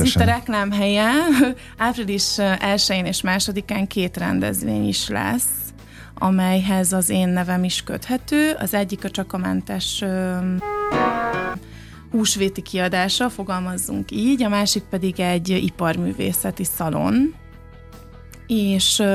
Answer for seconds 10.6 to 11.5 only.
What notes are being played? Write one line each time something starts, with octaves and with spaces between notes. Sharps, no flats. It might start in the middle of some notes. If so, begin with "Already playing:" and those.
Already playing: G#4
F#3 A#3 B3 D#4
F#3